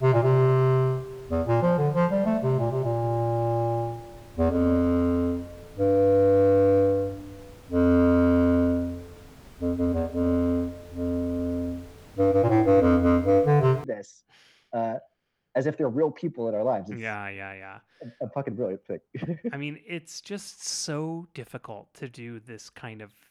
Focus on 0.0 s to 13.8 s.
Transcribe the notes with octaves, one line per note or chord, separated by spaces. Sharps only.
C3
A#2
C3
E2
A#2
F3
D3
F3
G3
A3
C3
A#2
C3
A#2
E2
F2
G2
F2
F2
F2
E2
F2
F2
G2
G2
A#2
A2
G2
F2
F2
G2
D3
C3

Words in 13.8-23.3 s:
this uh, as if they're real people in our lives it's yeah, yeah, yeah. a, a fucking brilliant thing I mean, it's just so difficult to do this kind of